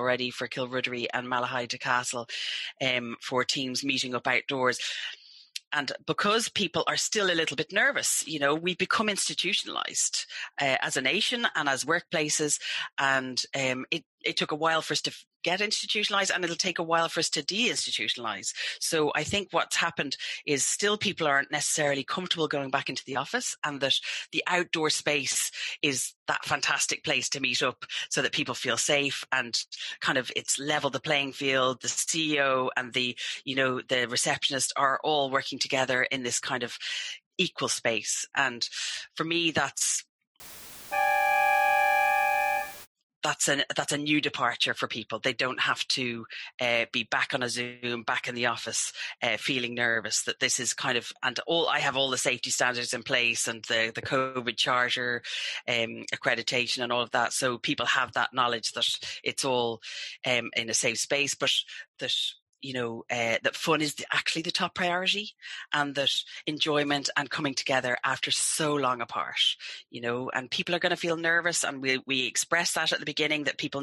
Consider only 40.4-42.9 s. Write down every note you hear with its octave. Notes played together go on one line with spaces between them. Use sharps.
D5 G5 G#5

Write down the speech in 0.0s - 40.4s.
already for Kilruddery and Malahide Castle um, for teams meeting up outdoors. And because people are still a little bit nervous, you know, we've become institutionalized uh, as a nation and as workplaces. And um, it, it took a while for us to get institutionalized and it'll take a while for us to deinstitutionalize. So I think what's happened is still people aren't necessarily comfortable going back into the office and that the outdoor space is that fantastic place to meet up so that people feel safe and kind of it's level the playing field. The CEO and the, you know, the receptionist are all working together in this kind of equal space. And for me, that's